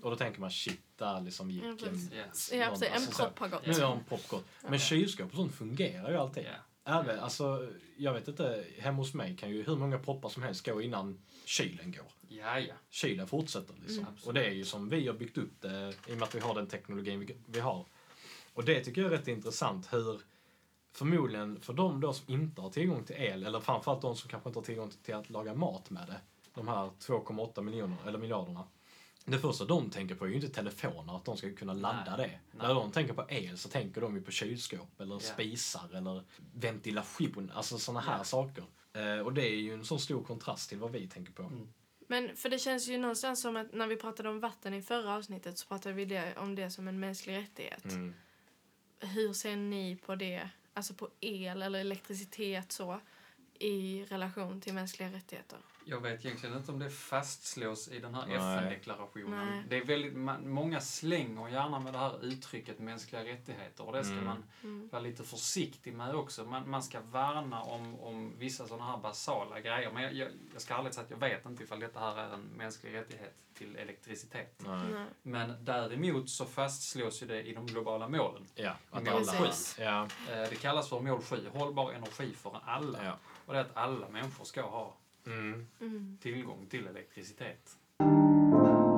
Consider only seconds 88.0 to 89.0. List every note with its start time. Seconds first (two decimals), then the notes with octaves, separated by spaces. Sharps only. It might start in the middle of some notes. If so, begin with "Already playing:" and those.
Already playing: D#3 G3 D4
88.52 A#2 A3 C4 D#4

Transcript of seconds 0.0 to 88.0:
Och då tänker man shit, där liksom gick Ja, en... Yes. Ja, precis. En så- propp har gått. Nu har en propp gått. Men kylskåp och sånt fungerar ju alltid. Ja. Även, alltså, jag vet inte, hemma hos mig kan ju hur många proppar som helst gå innan kylen går. Ja, ja. Kylen fortsätter liksom. Mm. och det är ju som vi har byggt upp det i och med att vi har den teknologin vi, vi har. Och det tycker jag är rätt intressant hur förmodligen för de då som inte har tillgång till el, eller framförallt de som kanske inte har tillgång till att laga mat med det, de här 2,8 miljoner, eller miljarderna. Det första de tänker på är ju inte telefoner, att de ska kunna ladda Nej. det. Nej. När de tänker på el så tänker de ju på kylskåp eller Ja. spisar eller ventilation, alltså sådana här Ja. saker. Eh, och det är ju en sån stor kontrast till vad vi tänker på. Mm. Men för det känns ju någonstans som att när vi pratade om vatten i förra avsnittet så pratade vi det, om det som en mänsklig rättighet. Mm. Hur ser ni på det, alltså på el eller elektricitet så, i relation till mänskliga rättigheter? Jag vet egentligen inte om det fastslås i den här. FN-deklarationen. Nej. Det är väldigt, man, många slänger gärna med det här uttrycket mänskliga rättigheter och det ska Mm. man Mm. vara lite försiktig med också. Man, man ska värna om, om vissa sådana här basala grejer. Men jag, jag, jag ska ärligt säga att jag vet inte ifall detta här är en mänsklig rättighet till elektricitet. Nej. Nej. Men däremot så fastslås ju det i de globala målen. Ja, att Mål alla... Precis. Ja, Eh, Det kallas för mål 7, hållbar energi för alla. ja. Och det är att alla människor ska ha Mm. Mm. tillgång till elektricitet.